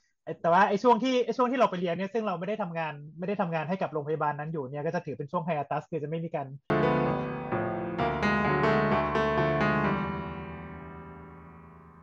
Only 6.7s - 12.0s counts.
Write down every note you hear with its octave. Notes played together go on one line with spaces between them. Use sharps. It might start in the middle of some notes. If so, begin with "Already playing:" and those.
Already playing: D2 D3 F3 G#3 A3
B3
A1
A2 F3
D2 A#3
G#3
D3 F#3 G#3
A3
G#3
D2 A3
A3
D3 F3 A3
G#3
E2 G3